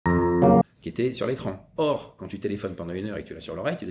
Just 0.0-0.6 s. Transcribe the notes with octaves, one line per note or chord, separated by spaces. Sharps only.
F2 A#5
C#3 F#3 A#3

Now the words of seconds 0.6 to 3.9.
qui était sur l'écran. Or, quand tu téléphones pendant une heure et que tu l'as sur l'oreille, tu te